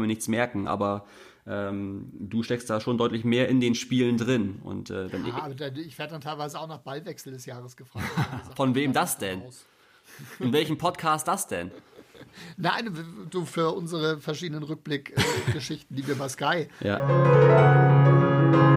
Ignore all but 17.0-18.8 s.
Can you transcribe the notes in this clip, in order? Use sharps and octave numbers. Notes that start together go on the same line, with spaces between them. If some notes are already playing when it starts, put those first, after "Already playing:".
Already playing: C#3 C#5
F3 C5
C#3 B4
A4
F3 A#4
E5
C#3 F#5
F3
C#3
F3 C#5
C#3
E3
C#3 C5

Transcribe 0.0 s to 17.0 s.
mir nichts merken, aber ähm, du steckst da schon deutlich mehr in den Spielen drin. Und, äh, wenn ja, ich, ich werde dann teilweise auch nach Ballwechsel des Jahres gefragt. Von wem das denn? In welchem Podcast das denn? Nein, du für unsere verschiedenen Rückblickgeschichten, die wir bei Sky ja.